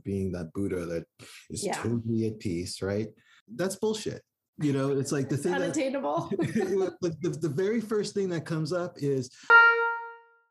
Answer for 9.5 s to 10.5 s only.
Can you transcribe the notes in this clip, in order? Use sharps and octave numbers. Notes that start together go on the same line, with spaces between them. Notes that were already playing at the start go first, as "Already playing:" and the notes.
Already playing: A#4